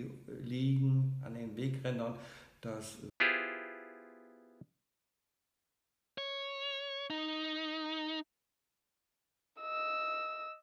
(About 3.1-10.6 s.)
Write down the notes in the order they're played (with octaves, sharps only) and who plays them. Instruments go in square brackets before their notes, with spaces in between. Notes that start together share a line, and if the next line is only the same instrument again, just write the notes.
[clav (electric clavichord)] B3 E4 F4 G4 G#4 C5
[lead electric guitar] C#5
D#4
[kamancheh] D#5 E6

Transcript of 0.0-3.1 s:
äh, liegen an den Wegrändern, dass